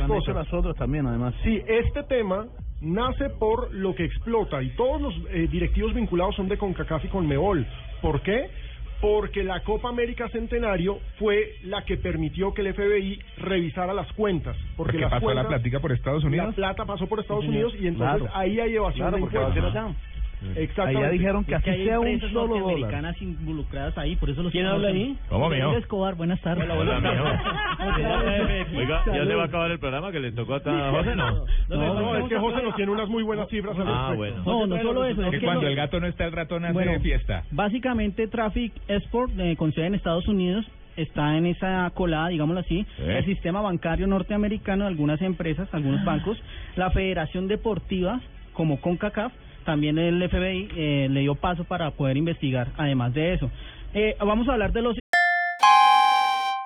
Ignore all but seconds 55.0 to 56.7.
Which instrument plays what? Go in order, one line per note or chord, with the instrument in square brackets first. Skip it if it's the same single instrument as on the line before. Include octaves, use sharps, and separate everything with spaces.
[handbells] F5 A6
[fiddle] G5 [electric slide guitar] G#5 [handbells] C6